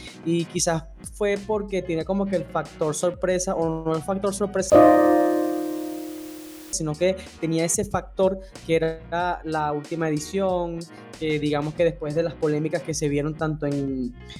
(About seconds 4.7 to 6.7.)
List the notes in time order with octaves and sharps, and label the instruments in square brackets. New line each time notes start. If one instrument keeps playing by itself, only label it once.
[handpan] D#4 F4 C5 D5 D#5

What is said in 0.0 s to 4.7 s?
Y quizás fue porque tiene como que el factor sorpresa, o no el factor sorpresa,